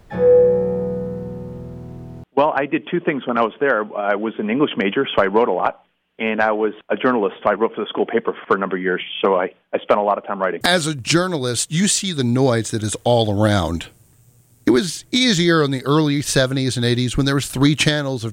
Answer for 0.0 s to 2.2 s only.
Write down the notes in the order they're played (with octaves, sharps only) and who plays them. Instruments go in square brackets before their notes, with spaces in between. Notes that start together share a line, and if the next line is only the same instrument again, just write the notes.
[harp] E2 B2 F#3 A3 G#5 A6